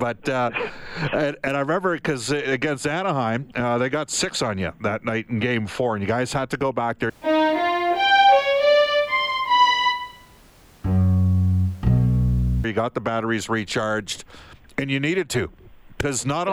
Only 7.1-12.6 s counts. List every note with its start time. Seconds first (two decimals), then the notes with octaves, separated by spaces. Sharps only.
7.25 D#4
7.57 F4
7.96 G5
8.33 C#5
8.63 D5
9.10 C6
9.48 B5
10.84 F#2
11.83 B1 B2